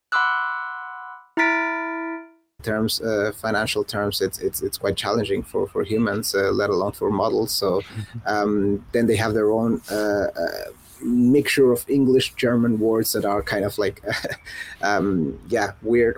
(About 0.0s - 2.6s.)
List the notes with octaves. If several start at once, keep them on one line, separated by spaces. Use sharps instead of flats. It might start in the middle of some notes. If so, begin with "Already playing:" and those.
F#5 B5 C6 D6 E6 F#6
E4 A#5 F6 A6 B6 D7